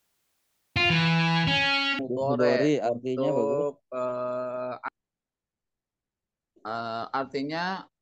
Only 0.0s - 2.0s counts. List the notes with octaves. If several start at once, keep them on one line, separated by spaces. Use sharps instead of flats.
F4
E3
C#4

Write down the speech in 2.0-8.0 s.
mudhari mudhari artinya untuk eh, eh, artinya